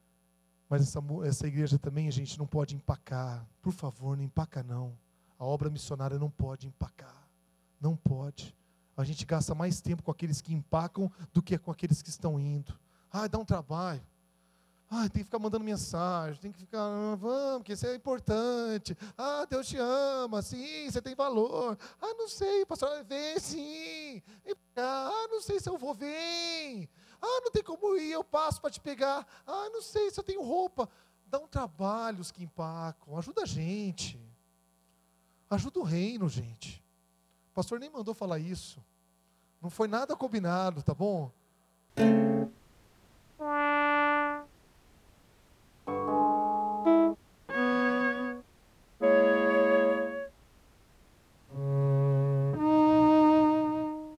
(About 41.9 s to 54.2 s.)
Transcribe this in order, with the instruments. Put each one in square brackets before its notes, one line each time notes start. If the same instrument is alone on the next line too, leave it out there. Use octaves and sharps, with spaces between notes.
[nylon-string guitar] C#3 A3 C4
[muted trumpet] D4
[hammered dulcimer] G2 D3 C#6
G#3
[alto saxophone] E4
[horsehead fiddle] B3 C#5
[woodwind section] G#3 A#3 E4 G#4 C#5
[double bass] C#3
D#4